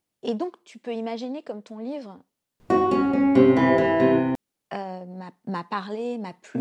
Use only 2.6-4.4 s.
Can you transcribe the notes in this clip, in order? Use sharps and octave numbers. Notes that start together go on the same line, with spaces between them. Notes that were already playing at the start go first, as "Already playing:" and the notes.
F#4
C#4
C#4
C3
E3
E3
C3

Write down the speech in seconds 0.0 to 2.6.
Et donc, tu peux imaginer comme ton livre